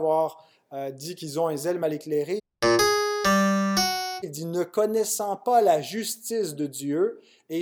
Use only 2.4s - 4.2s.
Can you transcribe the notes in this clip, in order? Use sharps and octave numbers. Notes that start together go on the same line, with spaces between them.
A#2
G#4
G3
F#4